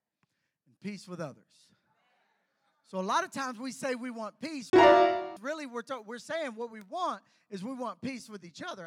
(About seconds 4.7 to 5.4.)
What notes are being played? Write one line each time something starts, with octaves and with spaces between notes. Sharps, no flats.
E4 F#4 D5 F5 A#5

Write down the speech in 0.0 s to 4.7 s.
and peace with others. So a lot of times we say we want peace.